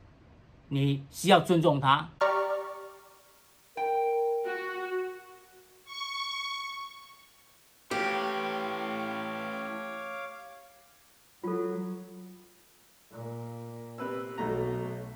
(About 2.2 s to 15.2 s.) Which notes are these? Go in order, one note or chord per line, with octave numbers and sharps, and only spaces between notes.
G4 D5 A#5 C#6 F6
A#4 G5
F#4
C#6
A2 E3 G4 C#5 F5 D6
F#3 F4 A4
A#2
C3 B4 E6
B1 B2 A3 A#5